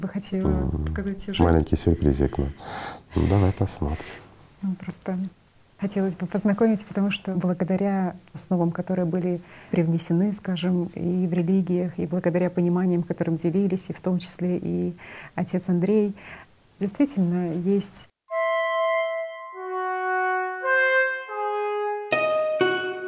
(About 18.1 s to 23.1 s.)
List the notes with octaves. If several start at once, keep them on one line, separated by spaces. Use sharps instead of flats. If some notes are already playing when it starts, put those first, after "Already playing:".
E5 C6
F#4
C5
G#4
D#5
F#4